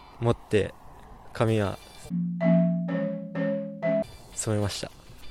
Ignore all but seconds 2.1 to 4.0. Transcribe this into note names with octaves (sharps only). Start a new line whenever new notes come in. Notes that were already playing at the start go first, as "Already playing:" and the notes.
Already playing: F3 A#3 C#4
F3 A#3 C#4 E5
E3 G#3 C#4 C#5
E3 G#3 C#4 C#5
E3 G#3 C#4 E5